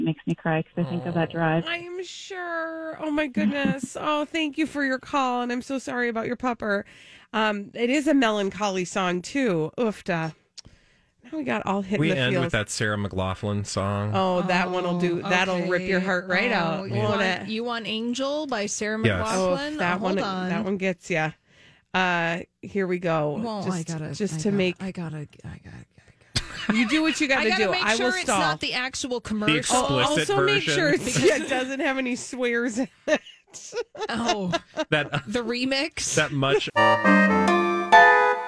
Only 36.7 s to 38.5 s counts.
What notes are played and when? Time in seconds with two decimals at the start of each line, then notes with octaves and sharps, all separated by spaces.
36.76 A2 D5 A#5
37.05 G3 D4 C5 D#5
37.30 F2 A4
37.48 F4 D6
37.92 G#4 B4 F5 A5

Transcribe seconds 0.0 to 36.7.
it makes me cry because I think of that drive. I'm sure. Oh my goodness. oh, thank you for your call, and I'm so sorry about your pupper. Um, it is a melancholy song too. Oofda. Now we got all hit We in the end feels. with that Sarah McLachlan song. Oh, that one will do. That'll rip your heart right Oh, out, You won't want, you want Angel by Sarah Yes. Oh, that Oh, one. On. That one gets you. Uh, here we go. Well, just, I gotta just I to gotta- make I gotta. I gotta. you do what you got to do. I to gotta do. make I sure will it's stall. not the actual commercial. explicit also, make sure it's, yeah, it doesn't have any swears. in it. oh, That the remix. that much